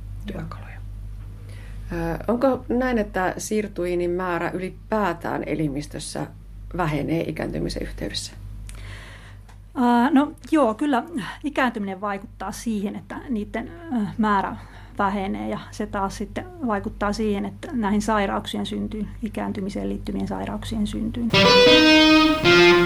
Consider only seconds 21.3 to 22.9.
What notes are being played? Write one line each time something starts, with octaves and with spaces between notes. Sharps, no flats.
G3
B4
D#4
F3